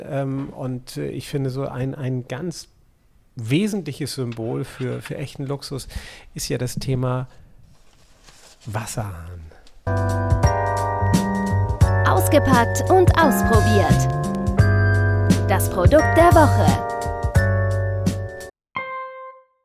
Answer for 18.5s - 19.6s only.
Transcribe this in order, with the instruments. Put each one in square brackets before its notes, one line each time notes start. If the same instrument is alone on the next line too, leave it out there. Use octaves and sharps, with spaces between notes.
[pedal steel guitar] C5 C6